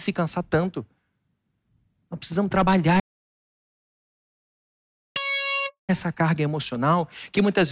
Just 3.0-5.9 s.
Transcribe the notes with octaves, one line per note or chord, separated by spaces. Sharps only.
C#5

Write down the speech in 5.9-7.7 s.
essa carga emocional que muitas